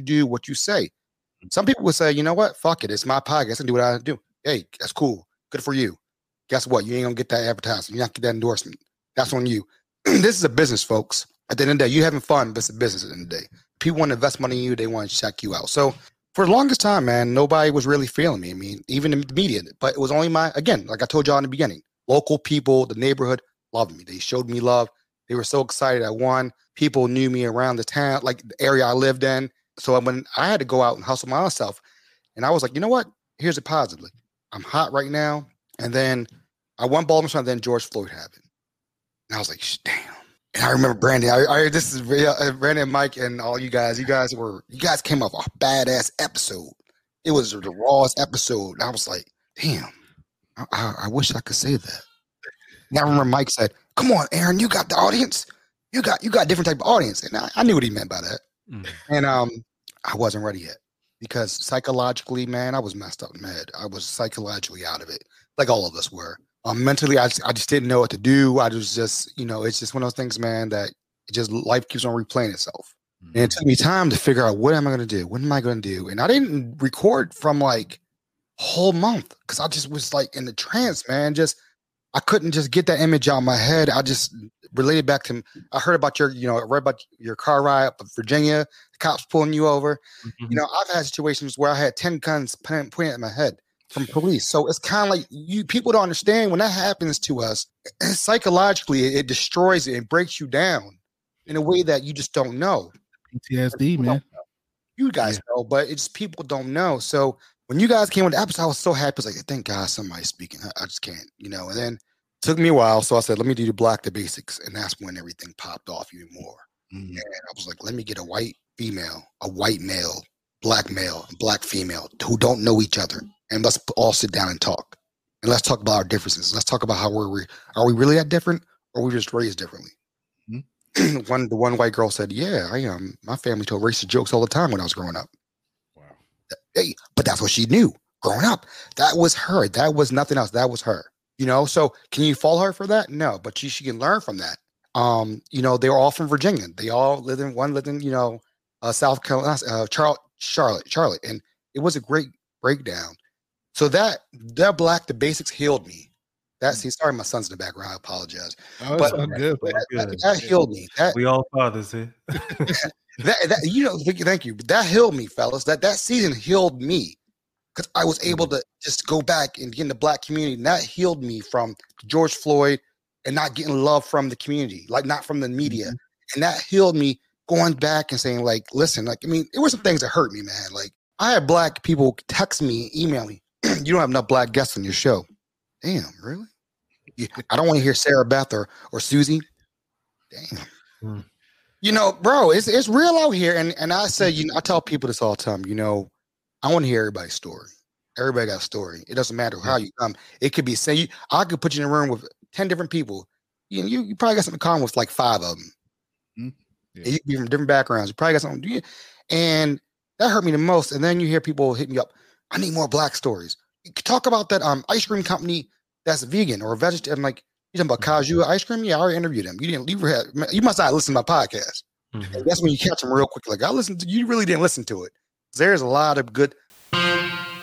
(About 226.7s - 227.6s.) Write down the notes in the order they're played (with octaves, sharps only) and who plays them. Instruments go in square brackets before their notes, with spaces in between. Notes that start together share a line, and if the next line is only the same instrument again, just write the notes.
[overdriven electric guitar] F3